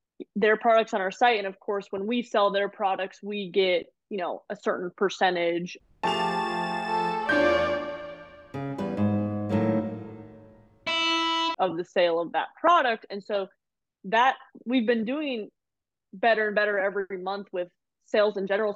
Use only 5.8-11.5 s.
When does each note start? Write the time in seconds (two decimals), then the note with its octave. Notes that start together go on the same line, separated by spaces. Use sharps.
6.03 F3 A3 G4 G#4 A5 A6 E7 F7
6.86 A4
7.29 E2 D4 F4 C#5 D5 G6
8.54 C#3
8.78 E2 G3 B4
8.97 G#2
9.49 A2 D#3 F#3 A#3
10.87 E4